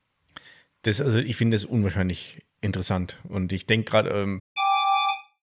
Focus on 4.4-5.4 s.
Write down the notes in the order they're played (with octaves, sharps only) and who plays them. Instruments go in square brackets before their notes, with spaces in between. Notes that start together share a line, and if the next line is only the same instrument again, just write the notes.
[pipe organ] G5 G#5 D6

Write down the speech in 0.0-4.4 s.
Das, also ich finde das unwahrscheinlich interessant. Und ich denke gerade ähm,